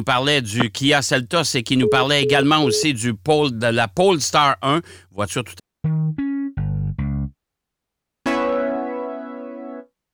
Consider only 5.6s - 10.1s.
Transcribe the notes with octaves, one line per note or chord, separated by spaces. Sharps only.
D#3
C#4
G1
C#2
B3 C#4 E4 B4 C#5 E5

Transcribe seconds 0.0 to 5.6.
parlait du Kia Celtos et qui nous parlait également aussi du Pole, de la Polestar 1. Voiture tout